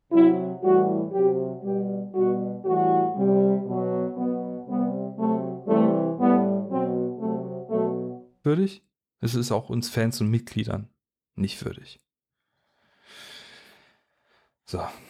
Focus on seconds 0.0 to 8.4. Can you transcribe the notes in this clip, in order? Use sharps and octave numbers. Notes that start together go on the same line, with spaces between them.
C3 F#3 E4
A2 E3 G3 F#4
C3 F#3 G4
B2 G3 G4
B2 G3 F#4
A2 E3 G3 F#4
C3 G3
B2 F#3
B2 F#3 B3
C3 G3 B3
C3 F#3 A3
C3 E3 G3 A3
A2 G3 B3
B2 F#3 C4
C3 F#3 A3
B2 F#3 A3